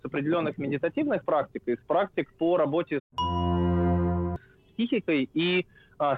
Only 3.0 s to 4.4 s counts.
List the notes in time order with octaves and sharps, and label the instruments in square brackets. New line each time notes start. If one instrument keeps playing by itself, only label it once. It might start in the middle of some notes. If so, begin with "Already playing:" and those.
[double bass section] F2 F3 [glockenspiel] B5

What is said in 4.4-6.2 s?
с психикой и а,